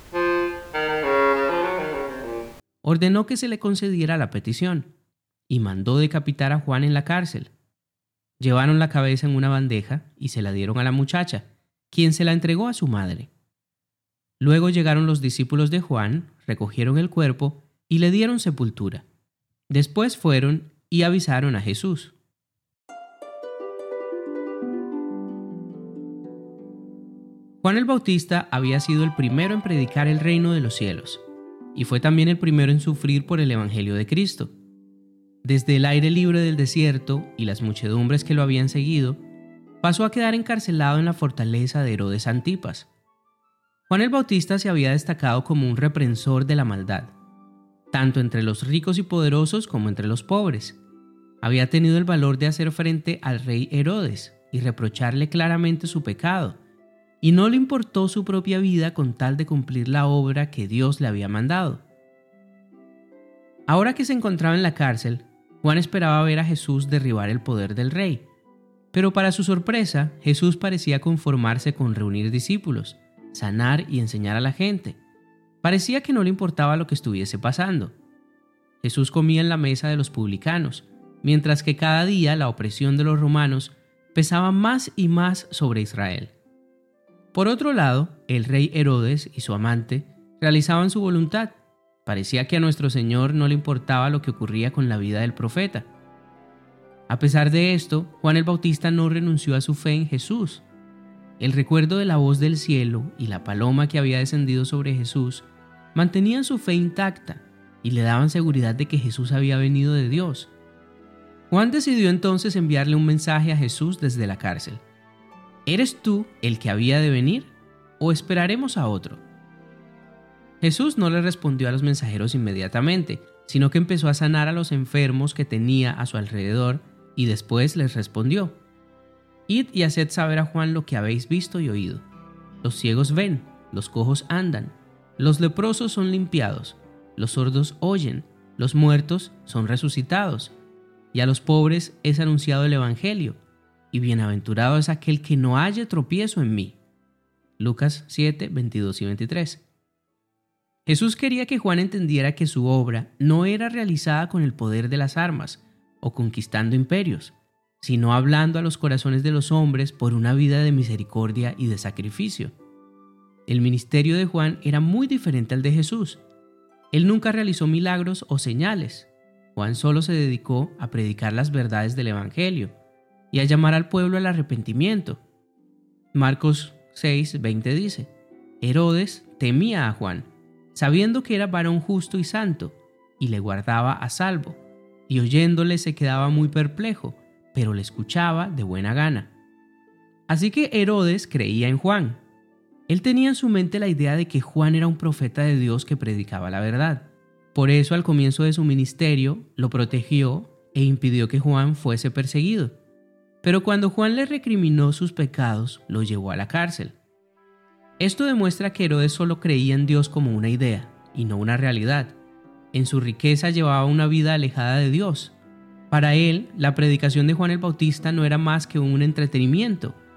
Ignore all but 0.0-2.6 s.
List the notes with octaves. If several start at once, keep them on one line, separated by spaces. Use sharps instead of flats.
F3
D#3
D#3
C#3
C#3
F3
F#3
D#3
C#3
C3
A#2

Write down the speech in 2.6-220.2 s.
ordenó que se le concediera la petición y mandó decapitar a Juan en la cárcel. Llevaron la cabeza en una bandeja y se la dieron a la muchacha, quien se la entregó a su madre. Luego llegaron los discípulos de Juan, recogieron el cuerpo y le dieron sepultura. Después fueron y avisaron a Jesús. Juan el Bautista había sido el primero en predicar el reino de los cielos, y fue también el primero en sufrir por el Evangelio de Cristo. Desde el aire libre del desierto y las muchedumbres que lo habían seguido, pasó a quedar encarcelado en la fortaleza de Herodes Antipas, Juan el Bautista se había destacado como un reprensor de la maldad, tanto entre los ricos y poderosos como entre los pobres. Había tenido el valor de hacer frente al rey Herodes y reprocharle claramente su pecado, y no le importó su propia vida con tal de cumplir la obra que Dios le había mandado. Ahora que se encontraba en la cárcel, Juan esperaba ver a Jesús derribar el poder del rey, pero para su sorpresa, Jesús parecía conformarse con reunir discípulos sanar y enseñar a la gente. Parecía que no le importaba lo que estuviese pasando. Jesús comía en la mesa de los publicanos, mientras que cada día la opresión de los romanos pesaba más y más sobre Israel. Por otro lado, el rey Herodes y su amante realizaban su voluntad. Parecía que a nuestro Señor no le importaba lo que ocurría con la vida del profeta. A pesar de esto, Juan el Bautista no renunció a su fe en Jesús el recuerdo de la voz del cielo y la paloma que había descendido sobre Jesús mantenían su fe intacta y le daban seguridad de que Jesús había venido de Dios. Juan decidió entonces enviarle un mensaje a Jesús desde la cárcel. ¿Eres tú el que había de venir o esperaremos a otro? Jesús no le respondió a los mensajeros inmediatamente, sino que empezó a sanar a los enfermos que tenía a su alrededor y después les respondió, Id y haced saber a Juan lo que habéis visto y oído. Los ciegos ven, los cojos andan, los leprosos son limpiados, los sordos oyen, los muertos son resucitados, y a los pobres es anunciado el Evangelio, y bienaventurado es aquel que no haya tropiezo en mí. Lucas 7, 22 y 23. Jesús quería que Juan entendiera que su obra no era realizada con el poder de las armas o conquistando imperios, sino hablando a los corazones de los hombres por una vida de misericordia y de sacrificio. El ministerio de Juan era muy diferente al de Jesús. Él nunca realizó milagros o señales. Juan solo se dedicó a predicar las verdades del Evangelio y a llamar al pueblo al arrepentimiento. Marcos 6, 20 dice, Herodes temía a Juan, sabiendo que era varón justo y santo, y le guardaba a salvo, y oyéndole se quedaba muy perplejo, pero le escuchaba de buena gana. Así que Herodes creía en Juan. Él tenía en su mente la idea de que Juan era un profeta de Dios que predicaba la verdad. Por eso al comienzo de su ministerio lo protegió e impidió que Juan fuese perseguido. Pero cuando Juan le recriminó sus pecados, lo llevó a la cárcel. Esto demuestra que Herodes solo creía en Dios como una idea y no una realidad. En su riqueza llevaba una vida alejada de Dios para él, la predicación de Juan el Bautista no era más que un entretenimiento,